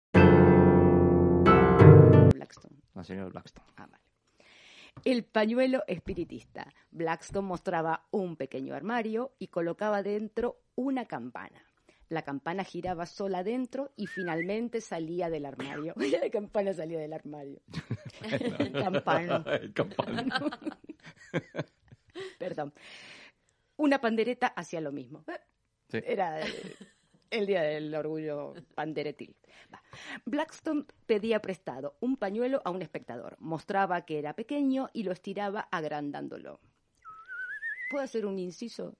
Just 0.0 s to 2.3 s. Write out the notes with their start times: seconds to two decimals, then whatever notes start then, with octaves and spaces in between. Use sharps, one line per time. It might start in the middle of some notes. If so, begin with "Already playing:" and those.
0.14 F#1 F2 D4 G6 E7
1.46 C2 F#5 E6
1.79 G2 B2 D3 D#3
2.13 D4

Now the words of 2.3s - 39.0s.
Blackstone? La señora Blackstone. Ah, vale. El pañuelo espiritista. Blackstone mostraba un pequeño armario y colocaba dentro una campana. La campana giraba sola dentro y finalmente salía del armario. La campana salía del armario. Campano. El campano. Perdón. Una pandereta hacía lo mismo. Sí. Era el, el día del orgullo panderetil. Va. Blackstone pedía prestado un pañuelo a un espectador. Mostraba que era pequeño y lo estiraba agrandándolo. ¿Puedo hacer un inciso?